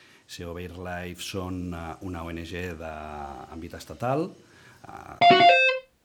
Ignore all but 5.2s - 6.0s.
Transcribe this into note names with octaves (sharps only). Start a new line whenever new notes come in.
F5
F#4
F5
C5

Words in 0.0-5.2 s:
SEO BirdLife són eh, una ONG d'àmbit estatal, eh,